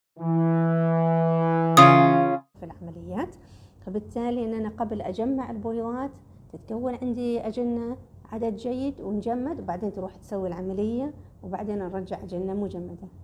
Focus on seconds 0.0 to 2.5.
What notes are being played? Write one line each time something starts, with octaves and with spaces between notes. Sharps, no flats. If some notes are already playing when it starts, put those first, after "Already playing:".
E3
C#3 C#4 F4 D#6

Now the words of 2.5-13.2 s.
في العمليات. فبالتالي أن أنا قبل أجمع البويضات تتكون عندي أجنة عدد جيد ونجمد وبعدين تروح تسوي العملية وبعدين نرجع أجنة مجمدة